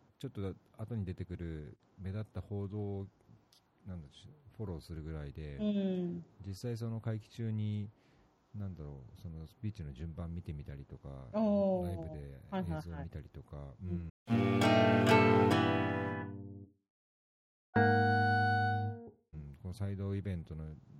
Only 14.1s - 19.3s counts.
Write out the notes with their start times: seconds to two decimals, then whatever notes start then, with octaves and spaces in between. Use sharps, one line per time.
14.28 G2 A#2
14.61 G3 A3 D#4
15.07 C3 G3 A4
15.51 E3 G3 B3
17.76 G#2 A#3 F#5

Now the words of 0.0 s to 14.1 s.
ちょっと後に出てくる目立った報道をなんだフォローするぐらいで、うん。実際その会期中になんだろうそのスピーチの順番見てみたりとかライブではいはいはい映像を見たりとか、ううん